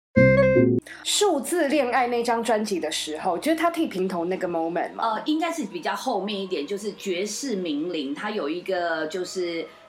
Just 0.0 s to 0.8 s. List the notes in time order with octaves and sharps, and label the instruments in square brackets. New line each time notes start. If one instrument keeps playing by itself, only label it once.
[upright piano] C2 [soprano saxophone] C5
[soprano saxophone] C#5
C5
[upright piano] A#2 G#3 C4 F#4